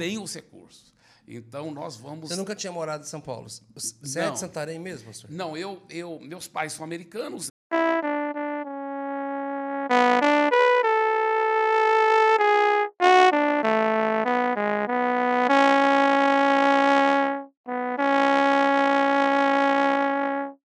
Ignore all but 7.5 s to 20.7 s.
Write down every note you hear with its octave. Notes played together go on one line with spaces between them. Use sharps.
E4
D4
D4
C#4
B3
D4
B4
A4
G#4
F#4
D4
A3
B3
G#3
B3
C#4
B3
C#4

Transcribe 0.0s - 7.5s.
Tem os recursos. Então nós vamos. Você nunca tinha morado em São Paulo? Você é Não. de Santarém mesmo, pastor? Não, eu, eu, meus pais são americanos,